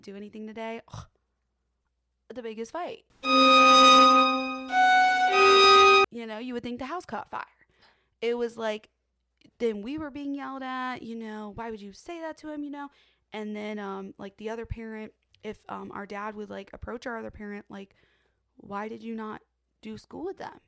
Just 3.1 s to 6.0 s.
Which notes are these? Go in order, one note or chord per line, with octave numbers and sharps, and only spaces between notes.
C4 D#6
F#5
G4 D#6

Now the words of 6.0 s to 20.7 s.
You know, you would think the house caught fire. It was like, then we were being yelled at, you know, why would you say that to him, you know? And then, um, like the other parent, if um, our dad would like approach our other parent, like, why did you not do school with them?